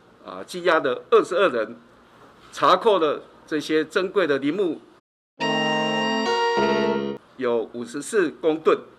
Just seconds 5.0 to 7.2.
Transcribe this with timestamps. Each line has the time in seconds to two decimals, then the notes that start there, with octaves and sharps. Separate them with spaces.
5.40 D#3 A3 C4 A#5
6.26 F#4 A#4
6.57 C#2 A3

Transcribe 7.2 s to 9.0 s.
有五十四公吨。